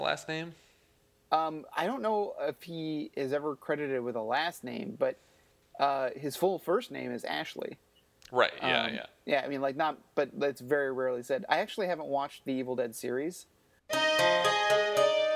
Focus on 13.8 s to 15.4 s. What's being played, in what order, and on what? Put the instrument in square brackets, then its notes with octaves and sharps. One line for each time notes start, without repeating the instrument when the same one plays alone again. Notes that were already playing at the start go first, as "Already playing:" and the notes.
[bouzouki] D#4 [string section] D#5
[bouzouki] F3
[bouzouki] G#4 [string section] D#5
[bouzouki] G#3
[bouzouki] D#4 [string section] D5